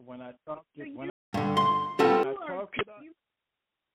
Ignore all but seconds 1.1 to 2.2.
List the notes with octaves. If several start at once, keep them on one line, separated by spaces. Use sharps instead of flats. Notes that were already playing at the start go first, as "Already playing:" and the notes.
G2 D3
C6
G3 B3 C4 F4 A4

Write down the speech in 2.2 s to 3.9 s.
I are, talk to you,